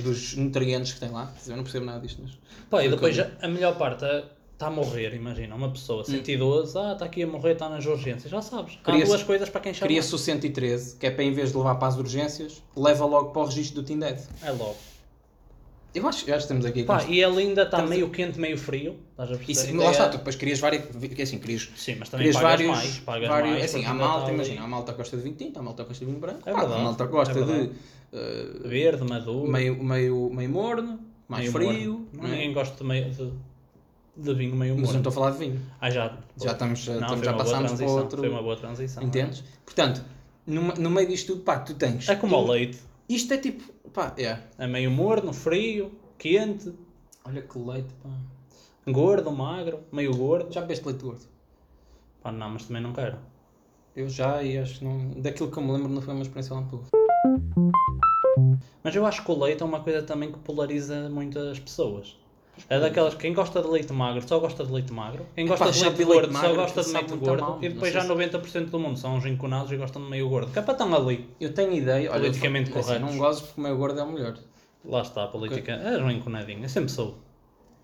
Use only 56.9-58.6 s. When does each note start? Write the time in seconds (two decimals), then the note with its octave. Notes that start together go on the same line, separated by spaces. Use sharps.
56.94 A4
57.09 F5
57.25 C4
57.37 E2
57.57 F3
57.74 C6
57.88 C2
58.03 E6
58.24 C5
58.37 C3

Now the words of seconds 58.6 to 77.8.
Mas eu acho que o leite é uma coisa também que polariza muitas pessoas. É daquelas quem gosta de leite magro só gosta de leite magro, quem gosta Epá, de leite leite gordo só gosta de leite gordo mal, e depois já 90% do mundo são uns enconados e gostam de meio gordo. Que é para estão ali. Eu tenho ideia. Olha, Politicamente eu, assim, corretos. não gosto porque o meu gordo é o melhor. Lá está a política. És um enconadinho, eu sempre sou.